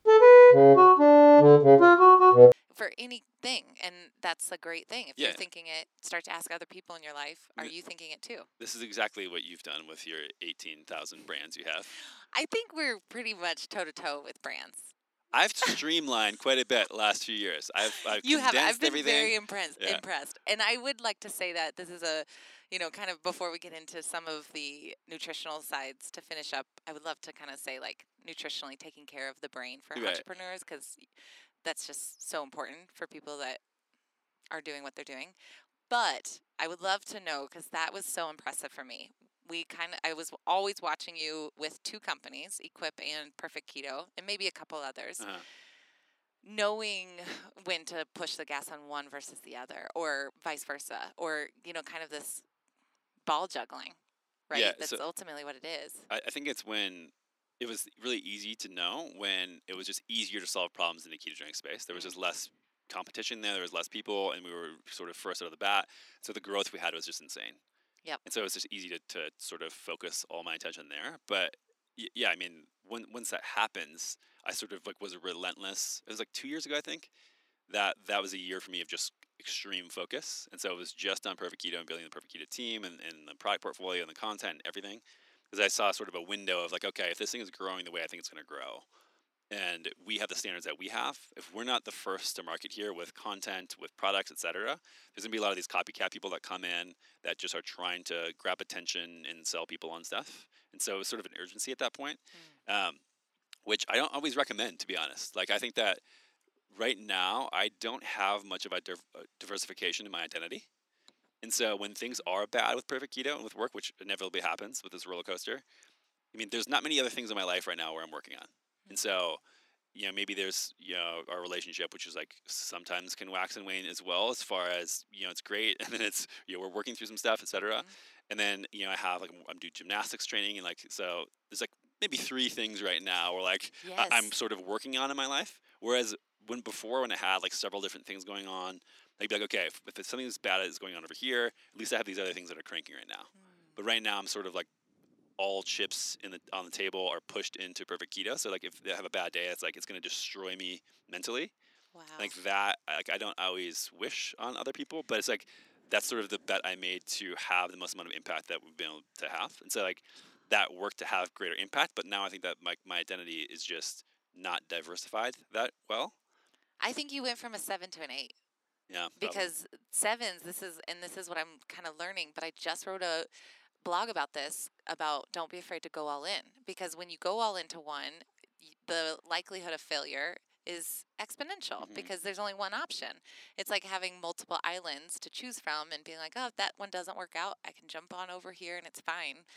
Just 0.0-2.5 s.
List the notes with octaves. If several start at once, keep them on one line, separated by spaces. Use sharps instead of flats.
A4
B4
C#3
F#4
D4
D3
C#3
F4
F#4
F#4
B2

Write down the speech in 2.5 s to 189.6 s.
for anything. And that's a great thing. If Yeah. you're thinking it, start to ask other people in your life, are you thinking it too? This is exactly what you've done with your 18,000 brands you have. I think we're pretty much toe to toe with brands. I've streamlined quite a bit last few years. I've, I've You have. I've been everything. very impressed. Yeah. Impressed. And I would like to say that this is a, you know, kind of before we get into some of the nutritional sides to finish up. I would love to kind of say like nutritionally taking care of the brain for Right. entrepreneurs because that's just so important for people that are doing what they're doing. But I would love to know because that was so impressive for me. We kind of, I was always watching you with two companies, Equip and Perfect Keto, and maybe a couple others Uh-huh. knowing when to push the gas on one versus the other or vice versa or you know kind of this ball juggling right Yeah, that's so- ultimately what it is I, I think it's when it was really easy to know when it was just easier to solve problems in the ketogenic space. There was Mm. just less competition there. There was less people, and we were sort of first out of the bat. So the growth we had was just insane. Yep. And so it was just easy to, to sort of focus all my attention there. But yeah, I mean, when, once that happens, I sort of like was relentless. It was like two years ago, I think. That that was a year for me of just extreme focus, and so it was just on Perfect Keto and building the Perfect Keto team and, and the product portfolio and the content and everything because I saw sort of a window of like, okay, if this thing is growing the way I think it's going to grow, and we have the standards that we have, if we're not the first to market here with content, with products, et cetera, there's going to be a lot of these copycat people that come in that just are trying to grab attention and sell people on stuff. And so it's sort of an urgency at that point, um, which I don't always recommend, to be honest. Like, I think that right now, I don't have much of a div- uh, diversification in my identity. And so when things are bad with Perfect Keto and with work, which inevitably happens with this roller coaster, I mean, there's not many other things in my life right now where I'm working on. And so, you know, maybe there's, you know, our relationship, which is like sometimes can wax and wane as well, as far as, you know, it's great. And then it's, you know, we're working through some stuff, et cetera. Mhm. And then, you know, I have like, I'm doing gymnastics training. And like, so there's like maybe three things right now where like yes I- I'm sort of working on in my life. Whereas when before, when I had like several different things going on, I'd be like, okay, if, if it's something that's bad is going on over here, at least I have these other things that are cranking right now. Mm. But right now, I'm sort of like all chips in the on the table are pushed into perfect keto. So like if I have a bad day, it's like it's going to destroy me mentally. wow Like that, like I don't always wish on other people, but it's like that's sort of the bet I made to have the most amount of impact that we've been able to have. And so like that worked to have greater impact. But now I think that my my identity is just not diversified that well. i think you went from a seven to an eight Yeah. probably. because sevens this is and this is what i'm kind of learning but i just wrote a blog about this about don't be afraid to go all in because when you go all into one the likelihood of failure is exponential Mhm. because there's only one option it's like having multiple islands to choose from and being like oh if that one doesn't work out i can jump on over here and it's fine